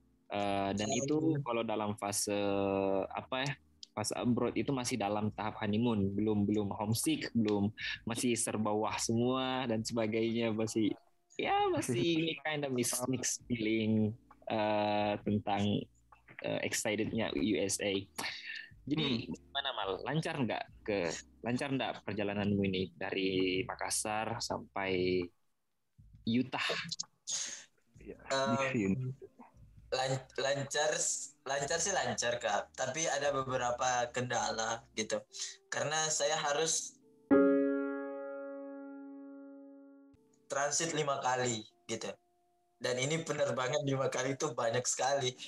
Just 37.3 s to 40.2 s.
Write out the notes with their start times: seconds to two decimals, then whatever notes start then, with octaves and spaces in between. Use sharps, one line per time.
37.31 C#4 G#4